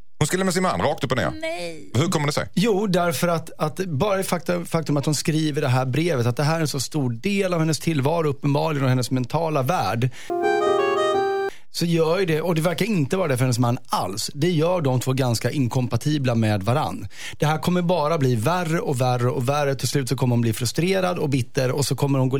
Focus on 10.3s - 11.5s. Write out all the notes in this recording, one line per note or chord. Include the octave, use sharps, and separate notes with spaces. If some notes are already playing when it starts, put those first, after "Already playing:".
Already playing: F4 G4
G#4 G5
D#5
G4
C#5
D#5
G4 G5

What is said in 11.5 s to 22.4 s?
Så gör ju det, och det verkar inte vara det för hennes man alls. Det gör de två ganska inkompatibla med varann. Det här kommer bara bli värre och värre och värre. Till slut så kommer hon bli frustrerad och bitter och så kommer hon gå och